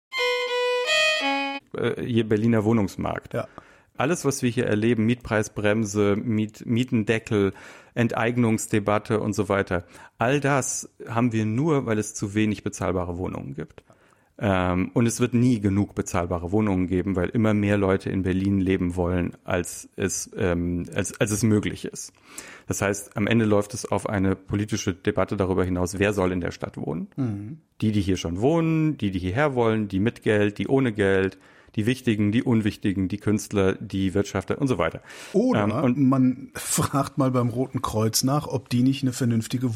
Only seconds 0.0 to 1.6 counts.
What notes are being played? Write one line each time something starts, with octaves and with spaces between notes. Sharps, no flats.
B4 C6
B4
D#5 E5
C#4